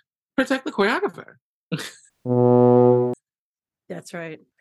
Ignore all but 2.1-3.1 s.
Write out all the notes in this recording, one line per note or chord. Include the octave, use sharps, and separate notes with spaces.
B2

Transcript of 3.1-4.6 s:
That's right.